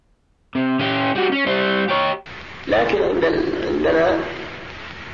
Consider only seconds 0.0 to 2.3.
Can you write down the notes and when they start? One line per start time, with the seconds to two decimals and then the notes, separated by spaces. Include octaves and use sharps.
0.55 C3
0.79 C#4 G4
1.15 G3 F#4
1.32 C#4
1.47 G3 C5
1.88 G4 C#5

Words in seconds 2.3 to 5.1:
لكن عندنا